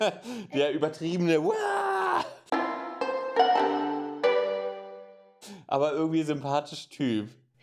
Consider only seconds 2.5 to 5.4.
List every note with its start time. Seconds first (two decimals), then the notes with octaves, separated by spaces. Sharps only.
2.52 E4 F4
3.01 C5
3.36 A#4 F#5
3.55 D3 G4 A4
4.23 G3 B4 D5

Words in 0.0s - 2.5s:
Der übertriebene, Wah!